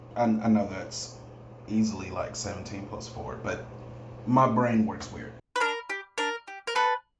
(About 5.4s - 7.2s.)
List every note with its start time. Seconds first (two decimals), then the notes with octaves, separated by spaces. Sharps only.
5.56 B4
5.60 D4 A#4
5.90 G4
6.18 D4 A#4
6.48 G4
6.67 A#4
6.75 B3 A4 B4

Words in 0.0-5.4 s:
I, I know that's easily like 17 plus four, but my brain works weird.